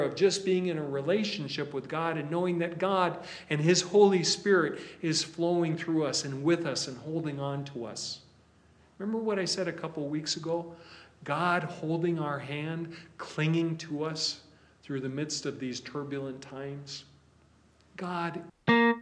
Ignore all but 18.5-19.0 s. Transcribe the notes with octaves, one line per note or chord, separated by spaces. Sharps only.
A#3